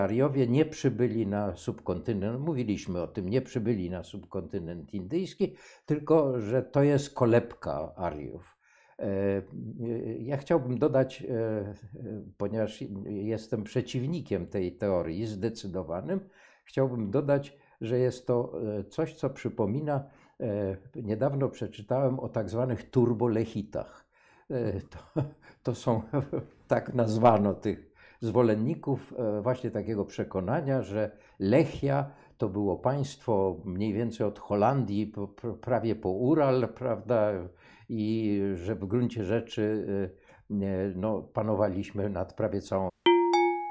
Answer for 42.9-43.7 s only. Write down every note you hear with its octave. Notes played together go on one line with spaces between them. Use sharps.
F4
G#5